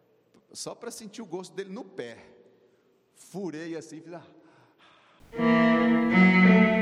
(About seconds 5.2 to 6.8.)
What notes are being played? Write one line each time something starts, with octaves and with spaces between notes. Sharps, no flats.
E3 A#3
F#3
A3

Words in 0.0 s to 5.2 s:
só para sentir o gosto dele no pé. Furei assim, fiz. Ah,